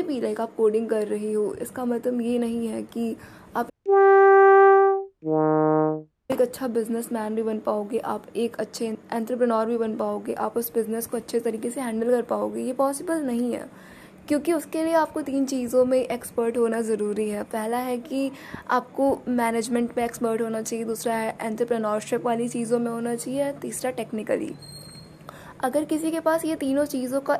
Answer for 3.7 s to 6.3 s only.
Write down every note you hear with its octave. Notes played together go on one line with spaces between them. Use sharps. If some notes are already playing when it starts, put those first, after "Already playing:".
G4
D#3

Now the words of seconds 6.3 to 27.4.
एक अच्छा बिज़नेस मैन भी बन पाओगे, आप एक अच्छे एंट्रप्रनोर भी बन पाओगे, आप उस बिज़नेस को अच्छे तरीके से हैंडल कर पाओगे, ये पॉसिबल नहीं है। क्योंकि उसके लिए आपको तीन चीज़ों में एक्सपर्ट होना ज़रूरी है। पहला है कि आपको मैनेजमेंट में एक्सपर्ट होना चाहिए, दूसरा है एंटरप्रेन्योरशिप वाली चीज़ों में होना चाहिए, तीसरा टेक्निकली अगर किसी के पास ये तीनों चीज़ों का